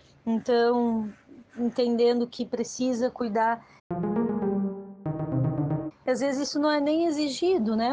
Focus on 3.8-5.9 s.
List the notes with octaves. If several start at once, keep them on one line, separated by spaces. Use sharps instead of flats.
F3
G#3
A#3
G#3
G3
D#3
D#3
C3
D#3
D3
D#3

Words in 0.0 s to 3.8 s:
Então, entendendo que precisa cuidar.